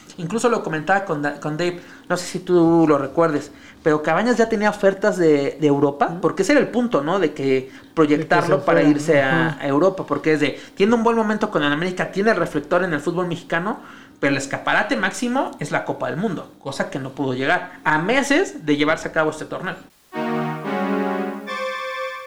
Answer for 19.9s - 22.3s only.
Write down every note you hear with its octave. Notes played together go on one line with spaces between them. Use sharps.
D#3 A#3 D#4 F#4
G3 G#3 C#4 F#4
C5 C#6 D6 A6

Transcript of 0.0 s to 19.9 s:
Incluso lo comentaba con, con Dave, no sé si tú lo recuerdes, pero Cabañas ya tenía ofertas de, de Europa, porque ese era el punto, ¿no? De que proyectarlo para fuera, irse a, Europa, porque es de, tiene un buen momento con el América, tiene el reflector en el fútbol mexicano, pero el escaparate máximo es la Copa del Mundo, cosa que no pudo llegar a meses de llevarse a cabo este torneo.